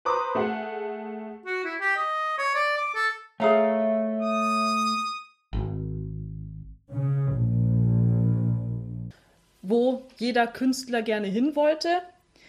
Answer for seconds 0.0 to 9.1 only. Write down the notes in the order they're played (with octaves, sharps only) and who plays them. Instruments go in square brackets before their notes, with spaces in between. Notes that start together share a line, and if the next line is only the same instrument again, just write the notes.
[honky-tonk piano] B4 C5 A#5 D6 D#6
A3 G#4 F#5
[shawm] F#4
E4
G4
D#5
C#5
D5
D6
A4
[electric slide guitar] A3 [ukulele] G#4 F5 A#5 [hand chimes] C#5 E5
[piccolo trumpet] D#6
[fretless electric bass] G#1
[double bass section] C#3
A#1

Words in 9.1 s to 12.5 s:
wo jeder Künstler gerne hin wollte.